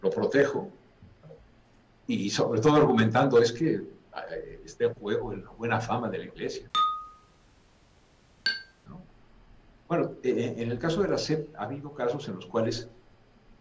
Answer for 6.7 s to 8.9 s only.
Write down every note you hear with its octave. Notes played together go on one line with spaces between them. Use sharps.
D#6
G6